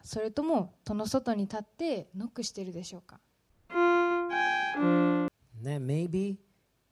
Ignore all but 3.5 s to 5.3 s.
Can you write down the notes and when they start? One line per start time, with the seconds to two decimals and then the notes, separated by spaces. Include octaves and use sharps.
3.72 F4
4.32 G5 G#5
4.77 F3 D4